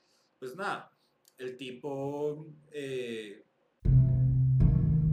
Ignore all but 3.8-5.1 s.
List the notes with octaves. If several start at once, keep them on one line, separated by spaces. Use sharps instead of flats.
C3
D#3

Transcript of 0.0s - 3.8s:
Pues nada, el tipo eh,